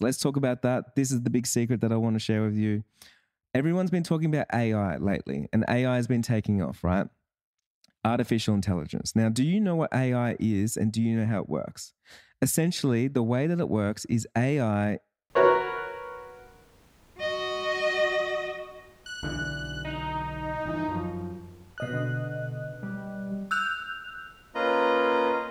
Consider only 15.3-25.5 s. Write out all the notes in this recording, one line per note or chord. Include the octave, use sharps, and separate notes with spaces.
F#4 A#4 B4 C#5
F#4 D#5
F#6
B1 D3 E3
D#4
G1 E3
F#2 F3
B2 D#5 F#6
D3
G3
E6 F#6 G6 F7
A#3 C#4 F4 B4 D#5 A#5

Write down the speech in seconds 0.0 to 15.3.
Let's talk about that. This is the big secret that I want to share with you. Everyone's been talking about AI lately, and AI has been taking off, right? Artificial intelligence. Now, do you know what AI is and do you know how it works? Essentially, the way that it works is AI